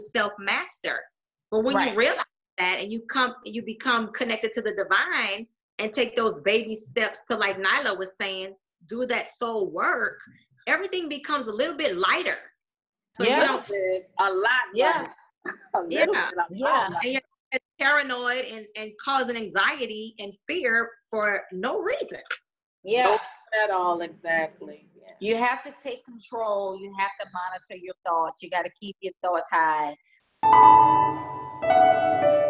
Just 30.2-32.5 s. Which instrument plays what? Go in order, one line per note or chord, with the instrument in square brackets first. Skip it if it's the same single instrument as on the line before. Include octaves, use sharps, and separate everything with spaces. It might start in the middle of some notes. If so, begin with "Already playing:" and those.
[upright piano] A5
B5
A5
E5
F#5
E5
F#5
E5
E5
D5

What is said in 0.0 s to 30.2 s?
self master. But when right. you realize that and you come, you become connected to the divine and take those baby steps to, like Nyla was saying, do that soul work, everything becomes a little bit lighter. So yeah. a lot. Yeah. yeah. yeah. And you're paranoid and, and causing anxiety and fear for no reason. Yeah. Not at all, exactly. Yeah. You have to take control. You have to monitor your thoughts. You got to keep your thoughts high.